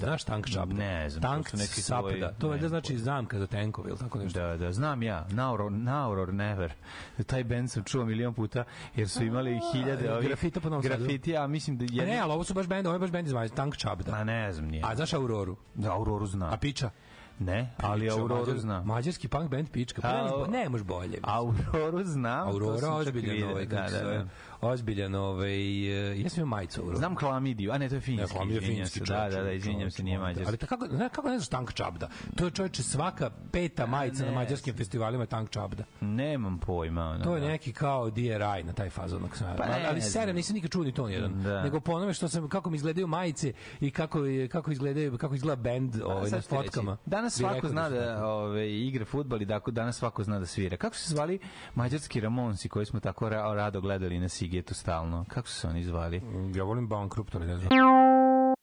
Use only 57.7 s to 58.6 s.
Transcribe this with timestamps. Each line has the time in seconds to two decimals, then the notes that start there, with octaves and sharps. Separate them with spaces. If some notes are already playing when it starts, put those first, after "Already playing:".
57.71 C4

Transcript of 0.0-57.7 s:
E, Znaš tank čapda? Ne znam. Tank neki sapda. To je znači zamka za tenkove ili tako nešto. Da, da, znam ja. Now or never. Taj band sam čuo milion puta, jer su imali hiljade ovih... grafita po. Grafiti, a mislim da jedni... ne, ali ovo su baš bend, ovo je baš bend iz Tank Čapda. A ne znam, nije. A znaš Auroru? Da, Auroru zna. A Piča? Ne, ali Piča, Auroru Mađar- zna. Mađarski punk band Pička. Pa A, ne, ne, možeš bolje. mislim. Auroru znam. to Aurora ozbiljan ovaj, Da, kako da, zove. da. Ozbiljan ovaj, e, ja sam imao majicu Aurora. Znam Klamidiju, a ne, to je finski. Ne, Klam je izvinjam finski se. čovječ. Da, da, da, izvinjam se, nije mađarski. Ali ta- kako, ne, kako ne znaš Tank Čabda? To je čovječe svaka peta majica na mađarskim festivalima je Tank Čabda. Nemam pojma. Ono, To je da. neki kao DRI na taj fazon. Pa ne ali, znam. serem nisam nikad čuo ni ton jedan. Da. Nego po onome što sam, kako mi izgledaju majice i kako, kako, izgledaju, kako izgleda bend ovaj, na fotkama. Danas Bi svako zna da tako. ove, igra fudbal i da danas svako zna da svira. Kako su se zvali mađarski Ramonsi koji smo tako ra rado gledali na Sigetu stalno? Kako su se oni zvali? Ja volim Bankrupt, ali ne znam.